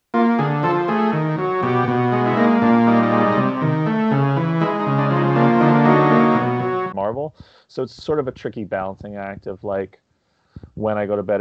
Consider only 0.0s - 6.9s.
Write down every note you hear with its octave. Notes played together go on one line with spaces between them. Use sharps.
A#3 F4
D3 G#4
F3 A4
A3 G#4
D#3
F#3
B2 G4
B2
G#3
E4
A#3 D#4
A#2 D4
G3 D#4
G#3
C3
D#3
A3
C#3
E3
G#3 E4
D#4
C#3
D4
F3
D#4
A#3 D4
D3 D#4
F#3 D#4
A#3
B2
F#3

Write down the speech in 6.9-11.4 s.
marvel. So it's sort of a tricky balancing act of like when i go to bed.